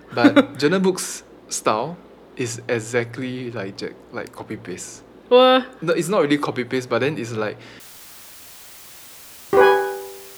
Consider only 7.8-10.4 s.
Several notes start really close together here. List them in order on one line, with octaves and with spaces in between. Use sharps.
G4 B4 G#5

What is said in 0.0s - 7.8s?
but Jenna Books style is exactly like Jack, like copy paste. Well, No, it's not really copy paste, but then it's like